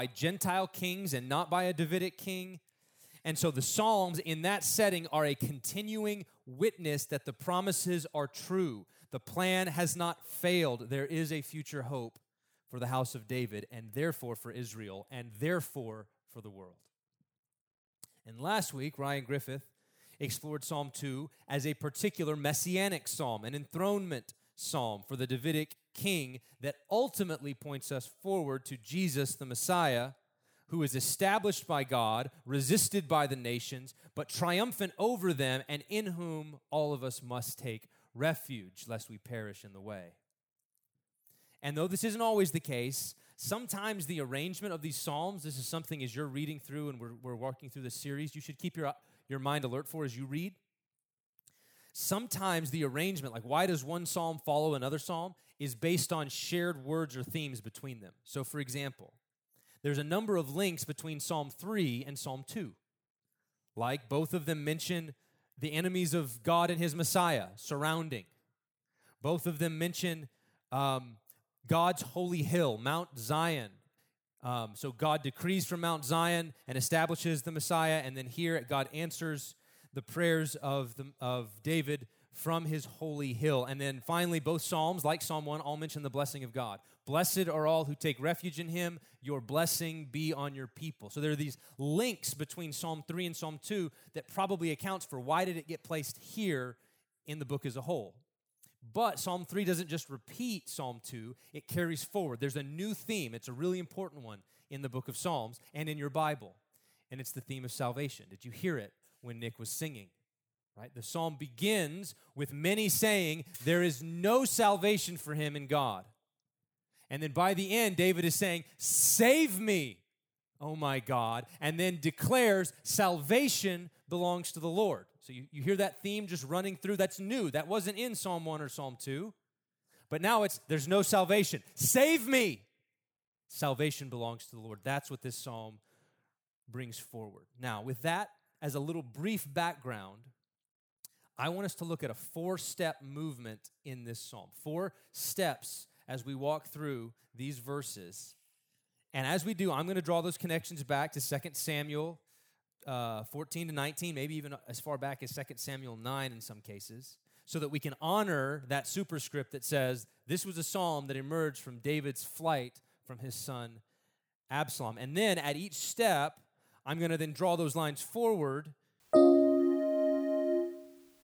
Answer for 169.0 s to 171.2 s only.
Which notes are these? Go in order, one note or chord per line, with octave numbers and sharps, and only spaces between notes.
C#4 F4 D#5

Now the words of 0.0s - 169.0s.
Gentile kings and not by a Davidic king. And so the Psalms in that setting are a continuing witness that the promises are true. The plan has not failed. There is a future hope for the house of David, and therefore for Israel, and therefore for the world. And last week, Ryan Griffith explored Psalm 2 as a particular messianic psalm, an enthronement psalm for the Davidic king that ultimately points us forward to Jesus, the Messiah, who is established by God, resisted by the nations, but triumphant over them, and in whom all of us must take refuge, lest we perish in the way. And though this isn't always the case, sometimes the arrangement of these Psalms, this is something as you're reading through and we're, we're walking through the series, you should keep your, your mind alert for as you read. Sometimes the arrangement, like why does one psalm follow another psalm, is based on shared words or themes between them. So, for example, there's a number of links between Psalm 3 and Psalm 2. Like both of them mention the enemies of God and his Messiah surrounding. Both of them mention um, God's holy hill, Mount Zion. Um, so God decrees from Mount Zion and establishes the Messiah, and then here God answers the prayers of, the, of David from his holy hill. And then finally, both Psalms, like Psalm 1, all mention the blessing of God. Blessed are all who take refuge in him. Your blessing be on your people. So there are these links between Psalm 3 and Psalm 2 that probably accounts for why did it get placed here in the book as a whole. But Psalm 3 doesn't just repeat Psalm 2, it carries forward. There's a new theme. It's a really important one in the book of Psalms and in your Bible. And it's the theme of salvation. Did you hear it when Nick was singing? Right? The psalm begins with many saying, There is no salvation for him in God. And then by the end, David is saying, Save me, oh my God. And then declares, Salvation belongs to the Lord. So you, you hear that theme just running through. That's new. That wasn't in Psalm 1 or Psalm 2. But now it's there's no salvation. Save me. Salvation belongs to the Lord. That's what this psalm brings forward. Now, with that as a little brief background, I want us to look at a four step movement in this psalm. Four steps as we walk through these verses. And as we do, I'm going to draw those connections back to 2 Samuel uh, 14 to 19, maybe even as far back as 2 Samuel 9 in some cases, so that we can honor that superscript that says this was a psalm that emerged from David's flight from his son Absalom. And then at each step, I'm going to then draw those lines forward